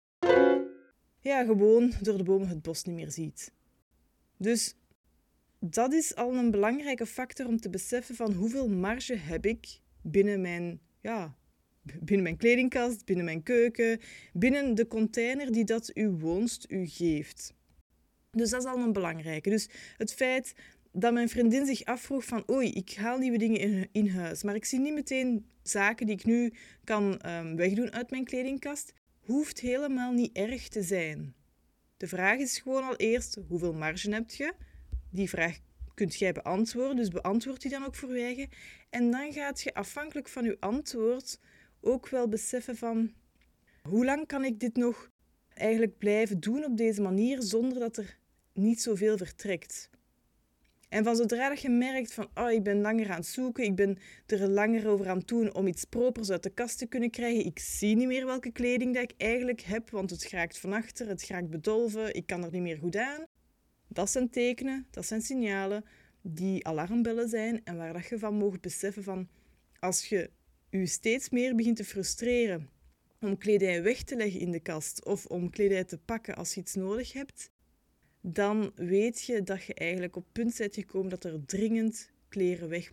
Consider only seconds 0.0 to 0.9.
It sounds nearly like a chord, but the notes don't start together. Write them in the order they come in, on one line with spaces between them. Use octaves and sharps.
F4 C5 B4 F#4 C#4